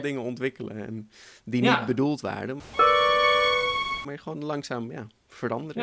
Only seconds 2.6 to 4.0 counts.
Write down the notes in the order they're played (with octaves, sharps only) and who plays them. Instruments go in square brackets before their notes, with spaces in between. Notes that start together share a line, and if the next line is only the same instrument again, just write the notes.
[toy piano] A#4 [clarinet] B4 [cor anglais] D5 [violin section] C#6